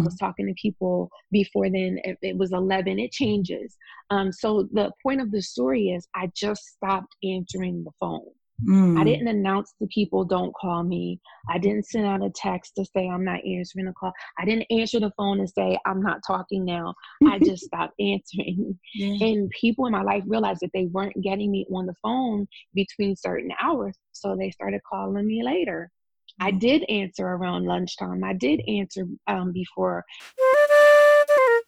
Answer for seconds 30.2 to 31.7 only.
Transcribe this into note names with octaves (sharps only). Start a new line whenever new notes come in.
C5
D5
D5
D5
C5
A#4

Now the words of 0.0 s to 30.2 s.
I was mm-hmm. talking to people before then. It, it was 11. It changes. Um, so the point of the story is I just stopped answering the phone. Mm. I didn't announce to people, don't call me. I didn't send out a text to say I'm not answering the call. I didn't answer the phone and say I'm not talking now. I just stopped answering. Yeah. And people in my life realized that they weren't getting me on the phone between certain hours. So they started calling me later. I mm. did answer around lunchtime. I did answer um, before